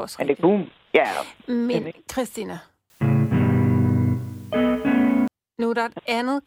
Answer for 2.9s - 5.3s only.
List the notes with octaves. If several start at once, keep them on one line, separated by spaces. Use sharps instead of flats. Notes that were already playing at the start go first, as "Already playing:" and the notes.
A2 C#3
G2 B2 D#3 G3
B3 A4 D#5
A3 B3 C#4